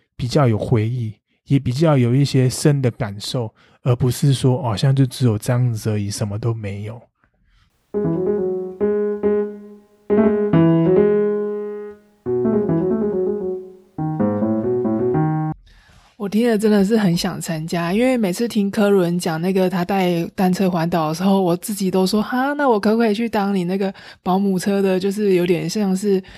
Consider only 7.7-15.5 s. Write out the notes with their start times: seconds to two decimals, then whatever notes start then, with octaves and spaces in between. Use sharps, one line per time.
7.94 G#3
8.04 E3
8.15 F#3
8.26 G#3
8.38 F#3
8.81 G#3
9.23 G#3
10.10 G#3
10.17 A3
10.24 G#3
10.53 E3
10.86 F#3
10.96 G#3
12.26 B2
12.45 A3
12.53 G#3
12.61 F#3
12.69 E3
12.80 F#3
12.90 A3
13.01 G#3
13.12 F#3
13.26 G#3
13.40 F#3
13.98 D#3
14.20 G#2
14.42 A2
14.63 B2
14.85 A2
14.99 B2
15.14 D#3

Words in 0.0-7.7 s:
比较有回忆。也比较有一些深的感受，而不是说哦像就只有这样子而已，什么都没有。